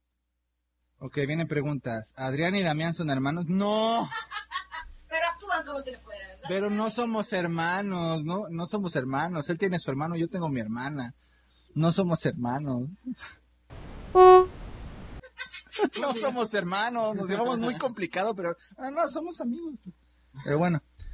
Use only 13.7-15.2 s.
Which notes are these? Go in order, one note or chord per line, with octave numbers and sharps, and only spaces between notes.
F#4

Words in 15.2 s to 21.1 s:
no somos hermanos, nos llevamos muy complicado, pero ah, no, somos amigos. Pero bueno,